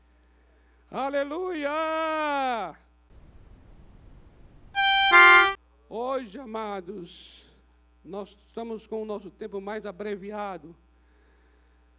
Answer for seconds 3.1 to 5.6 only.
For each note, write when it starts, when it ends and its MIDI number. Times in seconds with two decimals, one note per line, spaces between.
4.77 5.09 79
5.12 5.39 65
5.12 5.51 67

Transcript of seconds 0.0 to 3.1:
Aleluia!